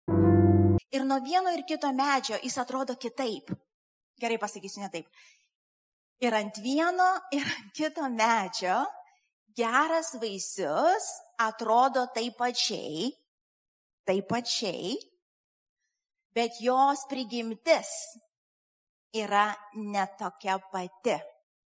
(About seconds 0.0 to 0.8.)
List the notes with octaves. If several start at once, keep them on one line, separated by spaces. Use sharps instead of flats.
G1 G2 F3 E4
F4